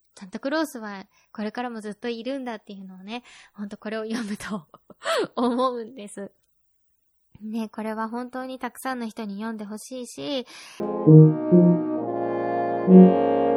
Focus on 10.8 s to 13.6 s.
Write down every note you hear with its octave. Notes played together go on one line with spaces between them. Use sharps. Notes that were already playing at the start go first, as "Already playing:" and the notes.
Already playing: F2 F3 G#3
B2 D#3 A#3 D#4
F3
A#2 F3 G#3 C#4 F4
G#2 F3 F#3 A#3 C#4